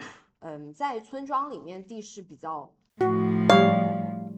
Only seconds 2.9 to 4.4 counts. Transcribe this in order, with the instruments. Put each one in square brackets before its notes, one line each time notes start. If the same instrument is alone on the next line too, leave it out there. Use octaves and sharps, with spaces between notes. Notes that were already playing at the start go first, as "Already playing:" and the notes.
[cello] A2 F3 [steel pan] F#4
[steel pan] G3 C#5 [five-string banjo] F5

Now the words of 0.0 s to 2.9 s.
嗯，在村庄里面地势比较